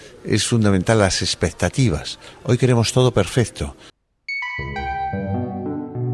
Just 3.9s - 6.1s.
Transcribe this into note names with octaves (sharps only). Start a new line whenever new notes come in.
C#7
B5
C#2
G5
G2
B2
D3
B2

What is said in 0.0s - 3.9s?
es fundamental las expectativas. Hoy queremos todo perfecto,